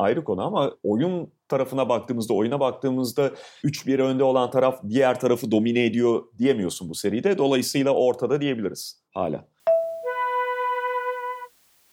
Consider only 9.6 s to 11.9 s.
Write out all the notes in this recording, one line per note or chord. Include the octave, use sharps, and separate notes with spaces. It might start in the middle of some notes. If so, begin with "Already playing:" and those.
E5
B4